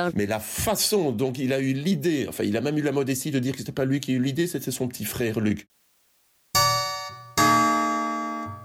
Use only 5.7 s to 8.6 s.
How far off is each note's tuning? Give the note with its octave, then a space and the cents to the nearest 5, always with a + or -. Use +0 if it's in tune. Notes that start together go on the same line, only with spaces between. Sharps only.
D5 -30 F#5 +10 A#5 -15
A#3 -35 D#4 -30 G#4 +20